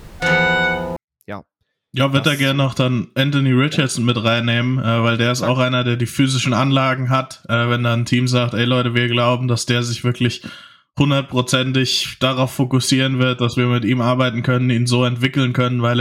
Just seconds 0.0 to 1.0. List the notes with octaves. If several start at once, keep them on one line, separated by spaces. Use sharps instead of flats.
E2 F3 F#5